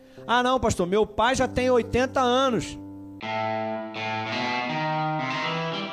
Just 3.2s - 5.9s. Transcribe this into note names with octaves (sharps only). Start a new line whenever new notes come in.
A2
A2
A2
B2
D#3
C3
D#3
E3
G3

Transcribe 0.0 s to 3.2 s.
Ah, não, pastor, meu pai já tem 80 anos.